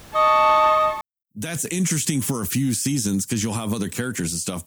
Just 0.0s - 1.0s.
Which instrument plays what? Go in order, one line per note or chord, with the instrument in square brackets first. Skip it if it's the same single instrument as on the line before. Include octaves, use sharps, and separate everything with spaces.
[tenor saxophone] D#5 [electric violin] A5 C#6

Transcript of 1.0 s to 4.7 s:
that's interesting for a few seasons because you'll have other characters and stuff.